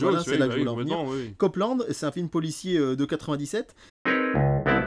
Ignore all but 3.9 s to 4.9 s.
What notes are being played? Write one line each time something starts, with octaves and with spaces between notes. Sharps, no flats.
C4 D#4 G#4 A#4 B4 C#5
C#2
C2 B3 C4 E4 D5 A5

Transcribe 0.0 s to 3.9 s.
voilà, c'est là que je voulais en Copland, c'est un film policier de 97.